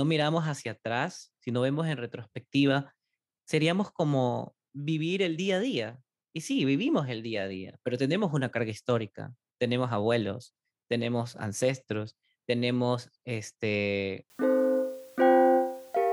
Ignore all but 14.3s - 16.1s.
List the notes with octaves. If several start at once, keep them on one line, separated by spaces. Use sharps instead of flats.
C4 D#4 A4 C5
C4 F4 C5 G5
G4 A#4 F5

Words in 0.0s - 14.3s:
miramos hacia atrás, si no vemos en retrospectiva, seríamos como vivir el día a día. Y sí, vivimos el día a día, pero tenemos una carga histórica, tenemos abuelos, tenemos ancestros, tenemos este